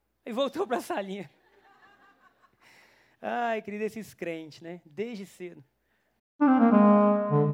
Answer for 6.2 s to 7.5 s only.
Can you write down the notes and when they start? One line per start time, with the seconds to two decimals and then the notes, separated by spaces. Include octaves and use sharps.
6.41 D4
6.47 C4
6.60 A#3
6.72 G#3
7.31 D3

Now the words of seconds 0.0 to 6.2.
E voltou para a salinha. Ai, querido, esses crentes, né? Desde cedo.